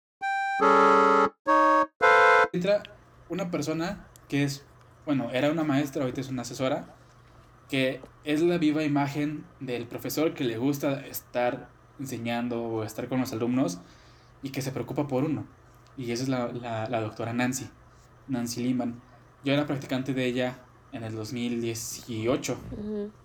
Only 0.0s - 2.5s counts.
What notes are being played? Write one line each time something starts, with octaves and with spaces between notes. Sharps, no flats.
G5
G3 C#4 G#4 A4
D#4 C#5
A4 B4 C5 F5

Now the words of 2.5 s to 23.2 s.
entra una persona que es, bueno, era una maestra, ahorita es una asesora, que es la viva imagen del profesor que le gusta estar enseñando o estar con los alumnos y que se preocupa por uno. Y esa es la, la, doctora Nancy, Nancy Lehman. Yo era practicante de ella en el 2018.